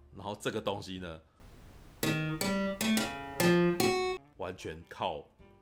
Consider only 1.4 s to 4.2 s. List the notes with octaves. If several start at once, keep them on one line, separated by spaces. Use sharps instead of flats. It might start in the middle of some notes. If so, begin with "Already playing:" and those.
D#3
G3
A3
C#3
F3
F#4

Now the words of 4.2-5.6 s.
完全靠